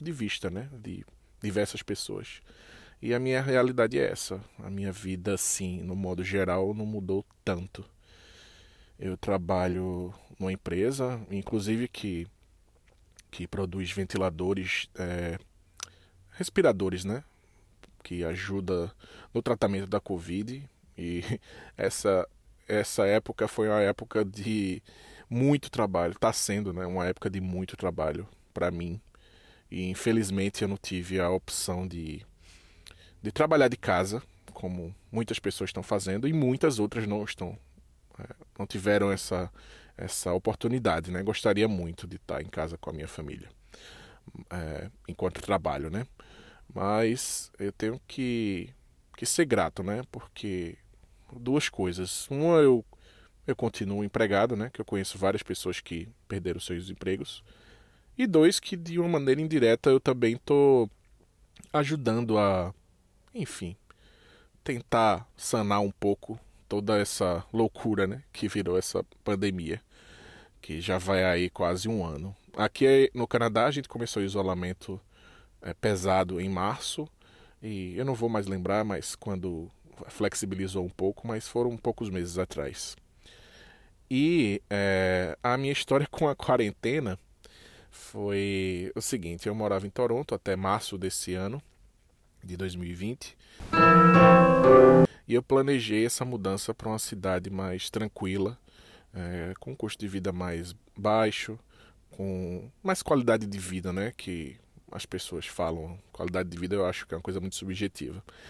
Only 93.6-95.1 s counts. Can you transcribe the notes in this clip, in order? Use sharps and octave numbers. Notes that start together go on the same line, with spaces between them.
E3 F3 E4 A#4 E6
E3 C4 C#5
C3 D4 F#4 G4 B4
E3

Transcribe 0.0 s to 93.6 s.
de vista, né? De diversas pessoas. E a minha realidade é essa. A minha vida, sim, no modo geral, não mudou tanto. Eu trabalho numa empresa, inclusive que, que produz ventiladores, é, respiradores, né? Que ajuda no tratamento da Covid. E essa essa época foi uma época de muito trabalho, está sendo né, uma época de muito trabalho para mim. E infelizmente eu não tive a opção de, de trabalhar de casa, como muitas pessoas estão fazendo, e muitas outras não estão. É, não tiveram essa, essa oportunidade, né? Gostaria muito de estar em casa com a minha família, é, enquanto trabalho, né? Mas eu tenho que, que ser grato, né? Porque duas coisas. Uma, eu, eu continuo empregado, né? Que eu conheço várias pessoas que perderam seus empregos. E dois, que de uma maneira indireta eu também estou ajudando a, enfim, tentar sanar um pouco toda essa loucura, né? Que virou essa pandemia. Que já vai aí quase um ano. Aqui no Canadá a gente começou o isolamento é, pesado em março. E eu não vou mais lembrar, mas quando flexibilizou um pouco, mas foram poucos meses atrás. E é, a minha história com a quarentena foi o seguinte: eu morava em Toronto até março desse ano, de 2020,